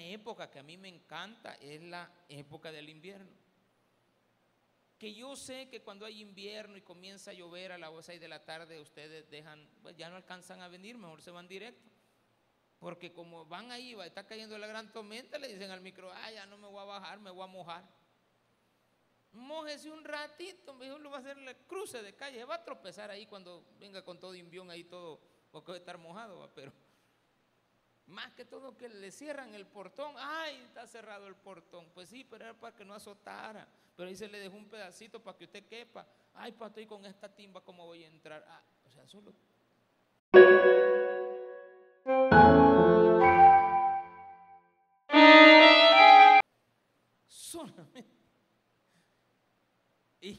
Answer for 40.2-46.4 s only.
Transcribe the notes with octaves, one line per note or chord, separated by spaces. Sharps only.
F#4 B4 C#5
C4
E2 A3 G#5 F#6
C#4
F3
G5 B5 C#7
D4 D#4
E5
G#4 G5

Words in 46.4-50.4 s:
Solamente. Es